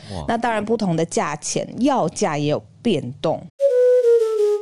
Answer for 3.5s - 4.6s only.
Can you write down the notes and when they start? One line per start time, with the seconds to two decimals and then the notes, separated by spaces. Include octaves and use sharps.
3.60 C#5
3.69 B4
4.03 A#4
4.19 A4
4.37 G#4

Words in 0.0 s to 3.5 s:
哇那当然，不同的价钱，药价也有变动。